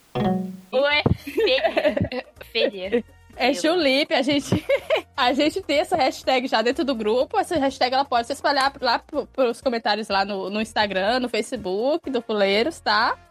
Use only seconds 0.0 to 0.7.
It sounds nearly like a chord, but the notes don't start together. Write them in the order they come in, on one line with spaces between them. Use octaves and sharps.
B2 G#3 F#3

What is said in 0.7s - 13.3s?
Ou é feia. feia. É Julip, a gente, a gente tem essa hashtag já dentro do grupo. Essa hashtag ela pode se espalhar lá pro, pros comentários lá no, no Instagram, no Facebook do Fuleiros, tá?